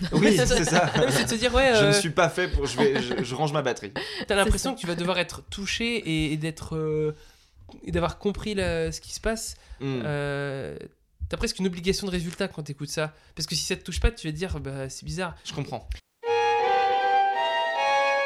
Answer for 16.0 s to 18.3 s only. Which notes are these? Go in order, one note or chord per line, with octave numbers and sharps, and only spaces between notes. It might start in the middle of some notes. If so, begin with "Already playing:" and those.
A#4 G#5
G4 B4
G5
E5 A#5
C#5 G#5